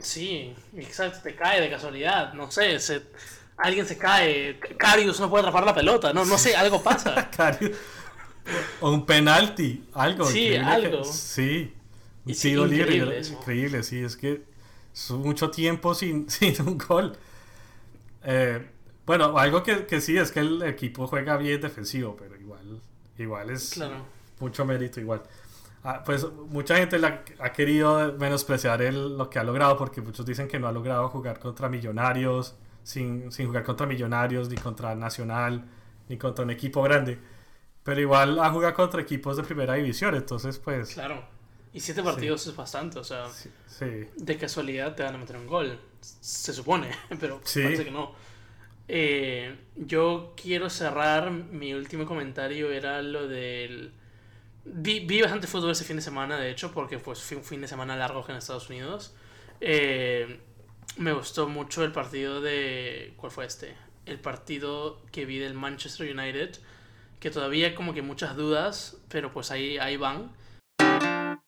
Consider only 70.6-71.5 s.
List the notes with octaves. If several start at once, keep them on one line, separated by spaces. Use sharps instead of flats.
B2 D3 F#3 C#4 D#4 G4
F3 D4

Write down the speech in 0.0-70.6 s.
Sí, exacto, te cae de casualidad, no sé, se, alguien se cae, Carius no puede atrapar la pelota, no, no sé, algo pasa. o un penalti, algo. Sí, algo. sí, un tiro libre, increíble, sí, es que mucho tiempo sin, sin un gol. Eh, bueno, algo que, que, sí es que el equipo juega bien defensivo, pero igual, igual es mucho mérito igual. Ah, pues mucha gente la, ha querido menospreciar el, lo que ha logrado porque muchos dicen que no ha logrado jugar contra millonarios, sin, sin jugar contra millonarios, ni contra Nacional, ni contra un equipo grande. Pero igual ha jugado contra equipos de primera división, entonces pues... Claro. Y siete partidos es bastante, o sea... De casualidad te van a meter un gol. Se supone, pero parece que no. Eh, yo quiero cerrar, mi último comentario era lo del... Vi, bastante fútbol ese fin de semana, de hecho, porque pues, fue un fin de semana largo en Estados Unidos. Eh, me gustó mucho el partido de... ¿Cuál fue este? El partido que vi del Manchester United, que todavía como que muchas dudas, pero pues ahí, ahí van.